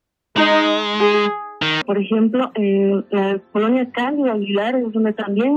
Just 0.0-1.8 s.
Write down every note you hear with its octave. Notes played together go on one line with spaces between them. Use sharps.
G#3 D#4
G#4
D#3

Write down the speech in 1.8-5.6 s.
por ejemplo, en la colonia Cándido Aguilar, donde también